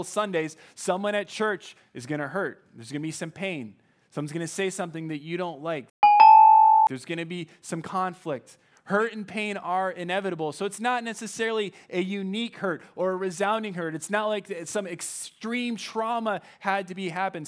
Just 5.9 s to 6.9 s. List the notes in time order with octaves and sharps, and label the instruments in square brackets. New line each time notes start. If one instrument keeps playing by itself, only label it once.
[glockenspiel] G#5
A5